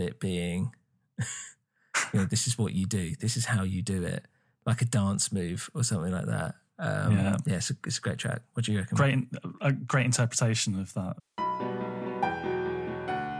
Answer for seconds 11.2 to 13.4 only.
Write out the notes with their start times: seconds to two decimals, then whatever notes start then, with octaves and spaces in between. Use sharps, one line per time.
11.38 B1 B5
11.60 B2 G3 B3
11.81 B1
12.02 B2 G3 B3
12.23 E2 G5
12.44 B2 F#3
12.66 E2
12.87 B2 F#3
13.08 D2 F#5